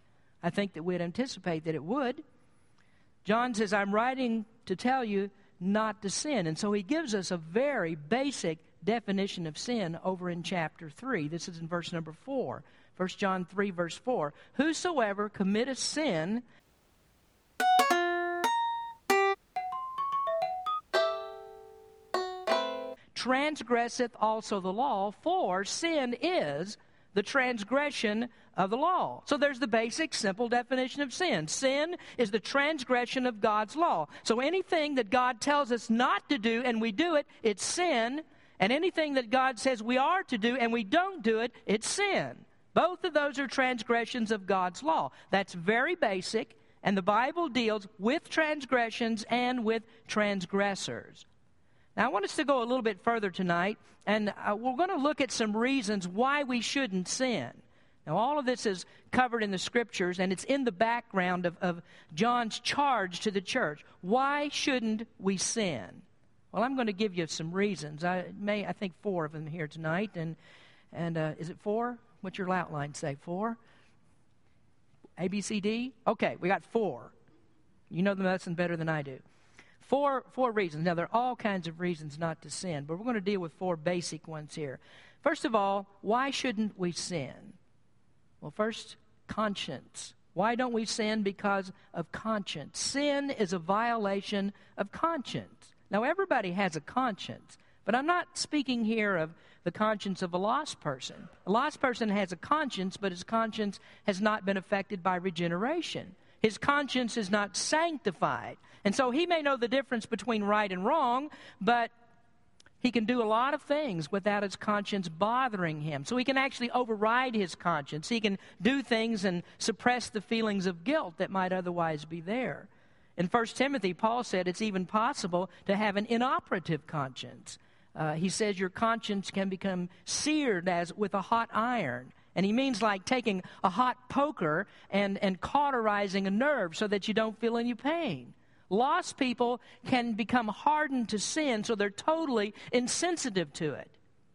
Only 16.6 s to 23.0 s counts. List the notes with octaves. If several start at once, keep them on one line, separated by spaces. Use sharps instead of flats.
F#5
C#5
F4
A#5
G4
F#5
C6
C#6
C#6
E5
F#5
D#6
G4 A4 E5
F#4
A3 C4 B4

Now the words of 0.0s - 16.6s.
I think that we'd anticipate that it would. John says, I'm writing to tell you not to sin. And so he gives us a very basic definition of sin over in chapter 3. This is in verse number 4. 1 John 3, verse 4. Whosoever committeth sin